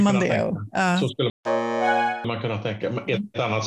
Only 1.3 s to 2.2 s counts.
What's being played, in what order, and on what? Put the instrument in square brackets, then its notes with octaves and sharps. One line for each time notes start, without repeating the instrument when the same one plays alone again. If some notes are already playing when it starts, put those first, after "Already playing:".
[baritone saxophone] A#2 [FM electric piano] C#5 D#5
[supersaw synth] F#5 G#5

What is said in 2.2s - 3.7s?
man kunna tänka. Ett annat